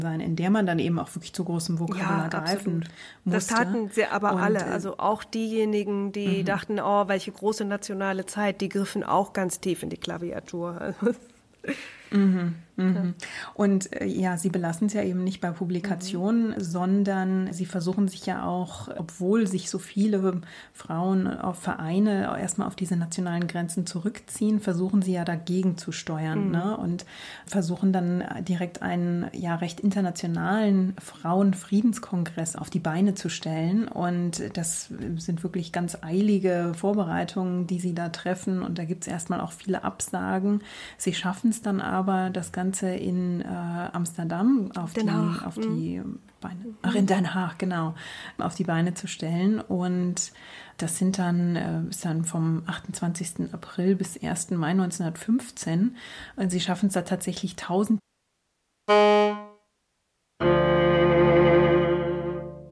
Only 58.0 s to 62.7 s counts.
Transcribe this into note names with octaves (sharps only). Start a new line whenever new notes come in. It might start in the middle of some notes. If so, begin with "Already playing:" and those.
G#3
D2 F3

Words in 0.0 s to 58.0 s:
sein, in der man dann eben auch wirklich zu großem Vokabular ja, greifen musste. Das taten sie aber Und, alle, äh, also auch diejenigen, die mhm. dachten, oh, welche große nationale Zeit, die griffen auch ganz tief in die Klaviatur. Mhm. Mhm. Und äh, ja, sie belassen es ja eben nicht bei Publikationen, mhm. sondern sie versuchen sich ja auch, obwohl sich so viele Frauen auf Vereine erstmal auf diese nationalen Grenzen zurückziehen, versuchen sie ja dagegen zu steuern mhm. ne? und versuchen dann direkt einen ja recht internationalen Frauenfriedenskongress auf die Beine zu stellen. Und das sind wirklich ganz eilige Vorbereitungen, die sie da treffen. Und da gibt es erstmal auch viele Absagen. Sie schaffen es dann aber, das Ganze Ganze in äh, Amsterdam auf Den die, Haag. auf die mhm. Beine, ach in Den Haag, genau, auf die Beine zu stellen. Und das sind dann, äh, ist dann vom 28. April bis 1. Mai 1915. Und sie schaffen es da tatsächlich 1000